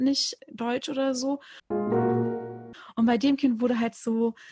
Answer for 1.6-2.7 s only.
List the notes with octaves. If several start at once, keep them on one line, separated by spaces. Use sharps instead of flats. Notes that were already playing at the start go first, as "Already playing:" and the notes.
G#3 F4 G#4
A#2
F#4 A#4
A#2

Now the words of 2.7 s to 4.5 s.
Und bei dem Kind wurde halt so